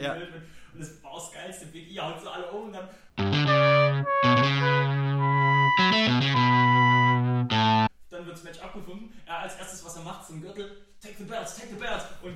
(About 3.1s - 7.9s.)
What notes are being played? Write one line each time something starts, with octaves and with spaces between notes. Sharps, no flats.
G2
D3
C#3 D5
C#5
B2
B2
C#3
B4
B5
F#3
A3
B2
C#3
B2 B5
A2 A5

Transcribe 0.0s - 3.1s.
Ja. Und, das war das Geilste. Big E haut so alle um und dann,